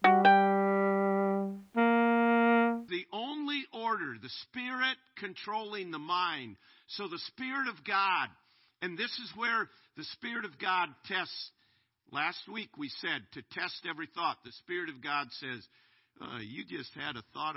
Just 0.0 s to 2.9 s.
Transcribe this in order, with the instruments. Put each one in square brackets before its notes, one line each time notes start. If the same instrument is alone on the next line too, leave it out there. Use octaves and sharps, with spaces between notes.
[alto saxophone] G3 [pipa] F#4
[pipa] G5
[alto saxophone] A#3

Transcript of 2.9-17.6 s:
the only order, the Spirit controlling the mind. So the Spirit of God, and this is where the Spirit of God tests. Last week we said to test every thought. The Spirit of God says, uh, you just had a thought